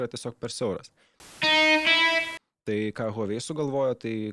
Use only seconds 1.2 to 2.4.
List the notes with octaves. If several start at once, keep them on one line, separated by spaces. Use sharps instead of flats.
D#4
E4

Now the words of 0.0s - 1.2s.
yra tiesiog per siauras.